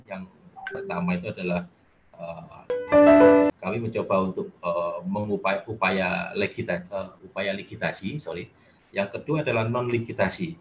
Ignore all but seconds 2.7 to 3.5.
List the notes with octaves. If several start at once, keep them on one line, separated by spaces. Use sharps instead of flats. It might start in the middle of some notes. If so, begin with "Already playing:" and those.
Already playing: B4
D4 D5
E5
B4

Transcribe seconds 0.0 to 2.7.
Yang pertama itu adalah uh,